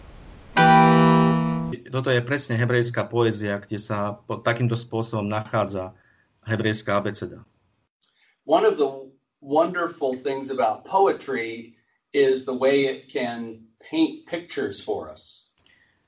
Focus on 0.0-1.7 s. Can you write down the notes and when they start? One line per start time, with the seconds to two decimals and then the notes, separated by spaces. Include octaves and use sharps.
0.57 E3 A#3 G4 B4 G5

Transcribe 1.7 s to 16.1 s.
toto je presne hebrejská poézia, kde sa po, takýmto spôsobom nachádza hebrejská abeceda. One of the wonderful things about poetry is the way it can paint pictures for us.